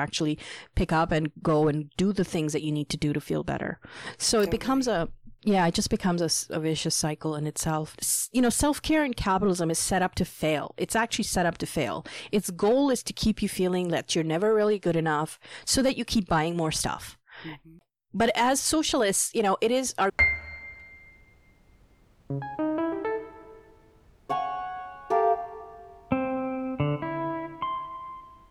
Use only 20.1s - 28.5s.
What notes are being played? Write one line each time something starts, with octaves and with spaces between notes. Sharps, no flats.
C7
C#3
G#5
D#4
E4
G4
A4
C#5 F#5 G#5 C#6
G4 A4 A#4 F5
C4
D3
E4
C6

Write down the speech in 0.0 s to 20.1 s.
actually pick up and go and do the things that you need to do to feel better. So it becomes a, yeah, it just becomes a, a vicious cycle in itself. You know, self-care in capitalism is set up to fail. It's actually set up to fail. Its goal is to keep you feeling that you're never really good enough so that you keep buying more stuff. Mm-hmm. But as socialists, you know, it is our